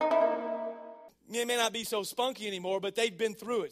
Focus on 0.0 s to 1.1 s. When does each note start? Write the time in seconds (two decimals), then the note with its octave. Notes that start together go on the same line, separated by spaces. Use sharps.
0.01 D#4
0.11 E4
0.21 A#3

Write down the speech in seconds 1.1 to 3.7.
may not be so spunky anymore, but they've been through it.